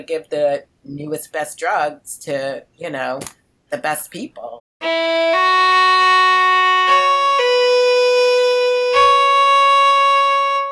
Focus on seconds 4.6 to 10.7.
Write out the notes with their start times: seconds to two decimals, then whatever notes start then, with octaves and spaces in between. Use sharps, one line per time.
4.82 E4
5.33 F#4
6.88 C#5
7.39 B4
8.93 C#5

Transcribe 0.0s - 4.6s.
to give the newest best drugs to you know the best people.